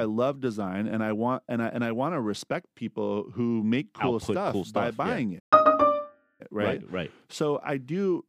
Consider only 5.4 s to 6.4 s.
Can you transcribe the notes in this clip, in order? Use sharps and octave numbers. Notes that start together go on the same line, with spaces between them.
D#5 D#6
D#5 D#6
D5 D6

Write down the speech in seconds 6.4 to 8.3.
it. Right? right, right. So I do.